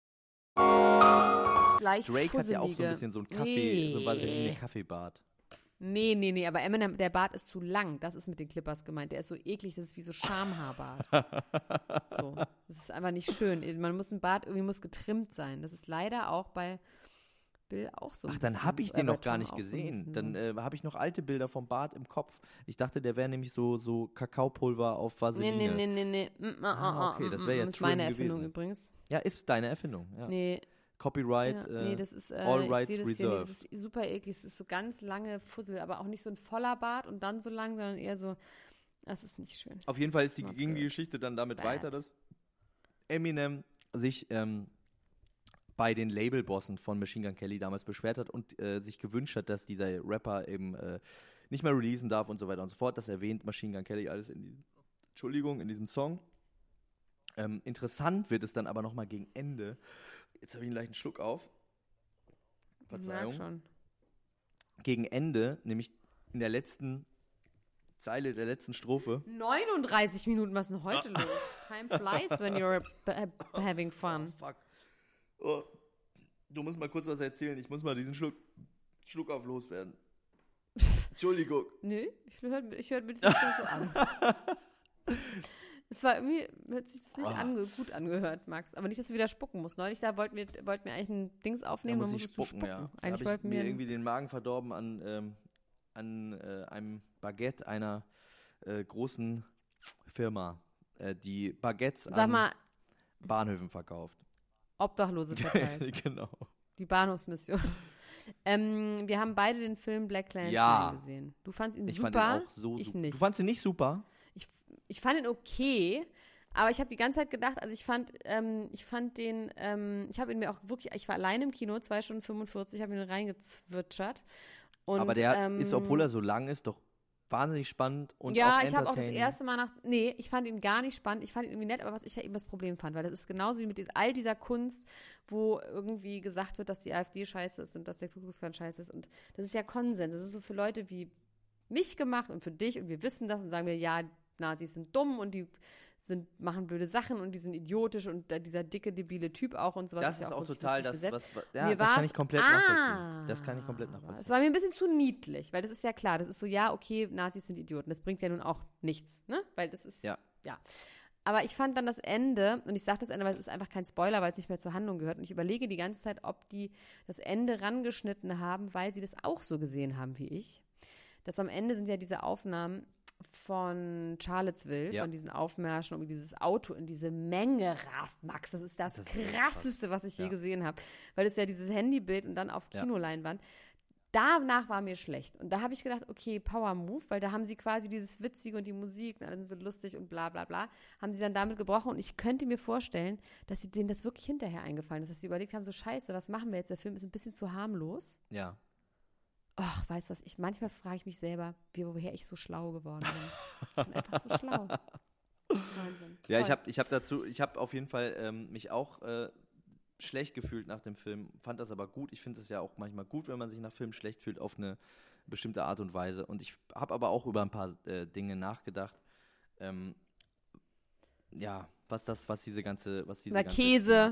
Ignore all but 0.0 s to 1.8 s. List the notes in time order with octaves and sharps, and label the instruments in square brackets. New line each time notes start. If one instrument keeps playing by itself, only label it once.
[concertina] G#3 C#4 F#4 A#4 F5 [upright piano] C#6
[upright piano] D#6
C#6
C#6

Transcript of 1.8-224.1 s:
leicht Drake hat ja auch so ein bisschen so ein Kaffee, so was Nee. wie Kaffeebart. Nee, nee, nee, aber Eminem, der Bart ist zu lang. Das ist mit den Clippers gemeint. Der ist so eklig, das ist wie so Schamhaarbart. so. Das ist einfach nicht schön. Man muss ein Bart, irgendwie muss getrimmt sein. Das ist leider auch bei Bill auch so. Ach, dann habe ich äh, den bei noch gar nicht so gesehen. bisschen, Dann ja. äh, habe ich noch alte Bilder vom Bart im Kopf. Ich dachte, der wäre nämlich so, so Kakaopulver auf Nee, Vaseline. nee, nee, nee, nee. Mm, ah, Ah, okay, mm, das mm, wär mm. jetzt Das ist meine Trim Erfindung gewesen. übrigens. Ja, ist deine Erfindung. Ja. Nee, Copyright, ja, äh, nee, das ist, äh, all rights das hier, nee, reserved. das ist super eklig. Es ist so ganz lange Fussel, aber auch nicht so ein voller Bart und dann so lang, sondern eher so, das ist nicht schön. Auf jeden Fall ist die, ging die. Geschichte dann damit bad. weiter, dass Eminem sich ähm, bei den Labelbossen von Machine Gun Kelly damals beschwert hat und äh, sich gewünscht hat, dass dieser Rapper eben äh, nicht mehr releasen darf und so weiter und so fort. Das erwähnt Machine Gun Kelly alles in diesem, Entschuldigung, in diesem Song. Ähm, interessant wird es dann aber nochmal gegen Ende. Jetzt habe ich einen leichten Schluck auf. Verzeihung. schon. Gegen Ende, nämlich in der letzten Zeile der letzten Strophe. 39 Minuten, was ist denn heute Ah. los? Time flies when you're having fun. Fuck. Oh, du musst mal kurz was erzählen. Ich muss mal diesen Schluck, Schluck auf loswerden. Entschuldigung. Nö, ich höre ich hör mir das nicht so an. Es war irgendwie, hört sich das nicht Ah. ange gut angehört, Max. Aber nicht, dass du wieder spucken musst. Neulich da wollten wir, wollten wir eigentlich ein Dings Da aufnehmen, muss dann ich spucken, spucken. ja. Da Eigentlich habe ich wollten mir irgendwie den Magen verdorben an, ähm, an äh, einem Baguette einer äh, großen Firma, äh, die Baguettes Sag an mal, Bahnhöfen verkauft. Obdachlose verteilt. genau. Die Bahnhofsmission. ähm, wir haben beide den Film Black Clansman Ja. gesehen. Du fandst ihn Ich super. fand ihn auch so Ich super. nicht. Du fandst ihn nicht super? Ich, ich fand ihn okay, aber ich habe die ganze Zeit gedacht, also ich fand, ähm, ich fand den, ähm, ich habe ihn mir auch wirklich, ich war alleine im Kino, 2 Stunden 45, habe ihn reingezwitschert. Und, Aber der ähm, ist, obwohl er so lang ist, doch wahnsinnig spannend und ja, auch ich habe auch das erste Mal nach. Nee, ich fand ihn gar nicht spannend. Ich fand ihn irgendwie nett, aber was ich ja eben das Problem fand, weil das ist genauso wie mit dies- all dieser Kunst, wo irgendwie gesagt wird, dass die AfD scheiße ist und dass der Ku Klux Klan scheiße ist. Und das ist ja Konsens. Das ist so für Leute wie mich gemacht und für dich und wir wissen das und sagen wir, ja, Nazis sind dumm und die sind, machen blöde Sachen und die sind idiotisch und dieser dicke, debile Typ auch und sowas. Das ja ist auch wirklich total das, besetzt. was, ja, Mir das kann ich komplett Ah, nachvollziehen. Das kann ich komplett Es nachvollziehen. war mir ein bisschen zu niedlich, weil das ist ja klar, das ist so, ja, okay, Nazis sind Idioten. Das bringt ja nun auch nichts, ne? Weil das ist, Ja. ja. Aber ich fand dann das Ende, und ich sage das Ende, weil es ist einfach kein Spoiler, weil es nicht mehr zur Handlung gehört. Und ich überlege die ganze Zeit, ob die das Ende rangeschnitten haben, weil sie das auch so gesehen haben wie ich. Das am Ende sind ja diese Aufnahmen von Charlottesville, Ja. von diesen Aufmärschen, um dieses Auto in diese Menge rast. Max, das ist das, Das ist krasseste, was ich je Ja. gesehen habe. Weil es ja dieses Handybild und dann auf Ja. Kinoleinwand. Danach war mir schlecht. Und da habe ich gedacht, okay, Power Move, weil da haben sie quasi dieses Witzige und die Musik, und alles so lustig und bla bla bla, haben sie dann damit gebrochen. Und ich könnte mir vorstellen, dass sie denen das wirklich hinterher eingefallen ist, dass sie überlegt haben, so scheiße, was machen wir jetzt? Der Film ist ein bisschen zu harmlos. Ja. Ach, weißt du was, ich, manchmal frage ich mich selber, wie, woher ich so schlau geworden bin. Ich bin einfach so schlau. Wahnsinn. Ja, ich habe ich hab dazu, ich habe auf jeden Fall ähm, mich auch äh, schlecht gefühlt nach dem Film, fand das aber gut. Ich finde es ja auch manchmal gut, wenn man sich nach Filmen schlecht fühlt, auf eine bestimmte Art und Weise. Und ich habe aber auch über ein paar äh, Dinge nachgedacht. Ähm, ja, was das, was diese ganze, was diese ganze Käse.